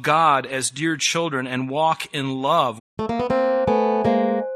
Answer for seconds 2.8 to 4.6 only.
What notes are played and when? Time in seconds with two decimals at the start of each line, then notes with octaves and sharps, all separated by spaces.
2.99 A3
3.09 A#3
3.20 B3
3.30 A#3 C4 C5
3.67 A3 B3 G#5
4.05 G#3 A#3 C5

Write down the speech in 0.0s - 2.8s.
God as dear children and walk in love.